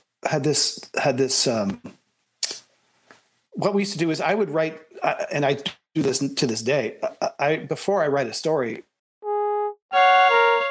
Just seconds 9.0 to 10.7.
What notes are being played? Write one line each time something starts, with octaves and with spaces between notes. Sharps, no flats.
G#4
C#5 F5 F#5
A#4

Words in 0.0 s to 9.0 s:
had this had this um, what we used to do is i would write uh, and i do this to this day. I, I before i write a story